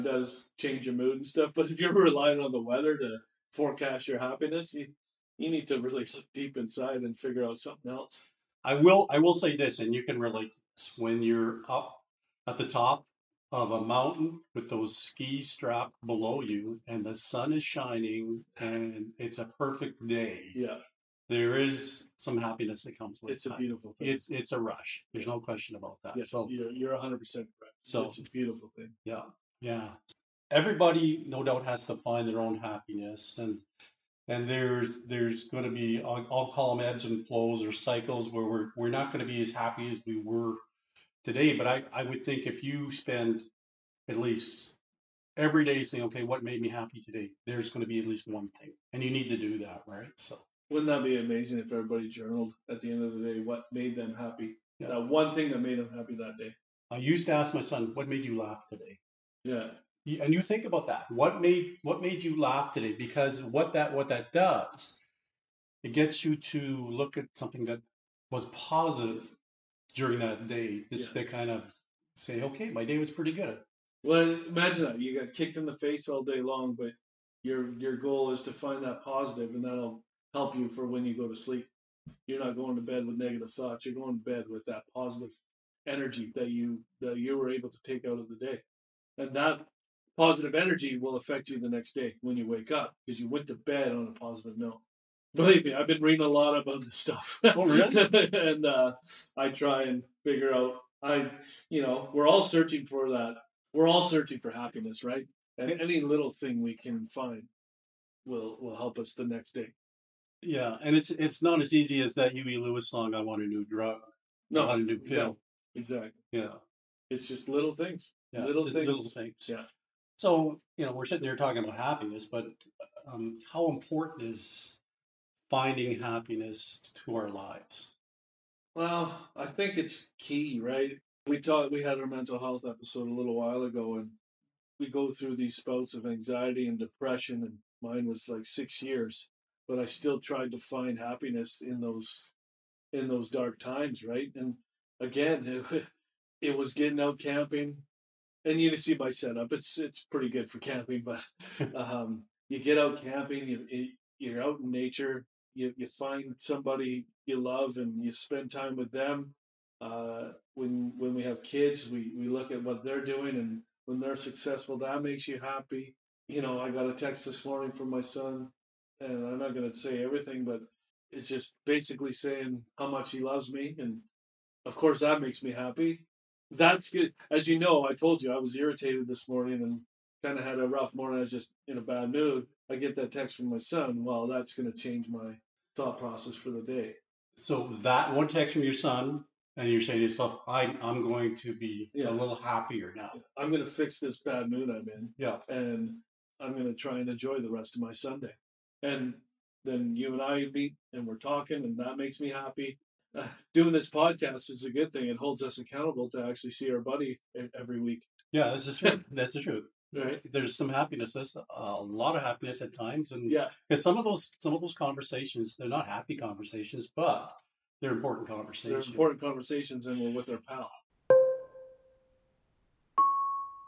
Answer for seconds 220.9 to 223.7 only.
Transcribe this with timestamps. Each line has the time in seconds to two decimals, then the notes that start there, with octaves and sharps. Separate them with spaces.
221.10 C5
222.98 C#6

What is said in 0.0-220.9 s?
does change your mood and stuff, but if you're relying on the weather to forecast your happiness, you you need to really look deep inside and figure out something else. I will I will say this, and you can relate to this. When you're up at the top of a mountain with those skis strapped below you and the sun is shining and it's a perfect day, Yeah, there is some happiness that comes with it. it's a that. beautiful thing. It's it's a rush. There's no question about that. yeah, So you're you're 100 percent correct. So- it's a beautiful thing. yeah, yeah. Everybody, no doubt, has to find their own happiness, and and there's there's going to be I'll, I'll call them ebbs and flows or cycles where we're we're not going to be as happy as we were today. But I I would think if you spend at least every day saying, okay, what made me happy today? There's going to be at least one thing, and you need to do that, right? So Wouldn't that be amazing if everybody journaled at the end of the day what made them happy? Yeah. That one thing that made them happy that day. I used to ask my son, what made you laugh today? Yeah, and you think about that what made what made you laugh today because what that what that does it gets you to look at something that was positive during that day just to kind of say okay my day was pretty good Well, imagine that you got kicked in the face all day long, but your your goal is to find that positive, and that'll help you for when you go to sleep. You're not going to bed with negative thoughts. You're going to bed with that positive energy that you that you were able to take out of the day, and that positive energy will affect you the next day when you wake up because you went to bed on a positive note. Believe me, I've been reading a lot about this stuff. Oh, really? and uh, I try and figure out. I, you know, we're all searching for that we're all searching for happiness, right? And any little thing we can find will will help us the next day. yeah and it's it's not as easy as that Huey Lewis song I want a new drug No, I want a new pill exactly. yeah It's just little things. yeah Little things. little things Yeah. so you know we're sitting there talking about happiness but um, how important is finding happiness to our lives Well, I think it's key, right? We talked. We had our mental health episode a little while ago, and we go through these spouts of anxiety and depression, and mine was like six years, but I still tried to find happiness in those in those dark times, right? And again, it, it was getting out camping, and you can see my setup. It's it's pretty good for camping, but um, you get out camping, you, you you're out in nature, you you find somebody you love, and you spend time with them. Uh, when when we have kids, we we look at what they're doing, and when they're successful, that makes you happy. You know, I got a text this morning from my son, and I'm not going to say everything, but it's just basically saying how much he loves me, and of course that makes me happy. That's good. As you know, I told you I was irritated this morning and kind of had a rough morning. I was just in a bad mood. I get that text from my son. Well, that's going to change my thought process for the day. So that one text from your son, and you're saying to yourself, I, I'm going to be Yeah. a little happier now. I'm going to fix this bad mood I'm in, Yeah. and I'm going to try and enjoy the rest of my Sunday. And then you and I meet and we're talking, and that makes me happy. Uh, doing this podcast is a good thing. It holds us accountable to actually see our buddy every week, Yeah, this is true. That's the truth. Right? There's some happiness. There's a lot of happiness at times, and Yeah, because some of those some of those conversations, they're not happy conversations, but they're important conversations. they're important conversations, and we're with our pal.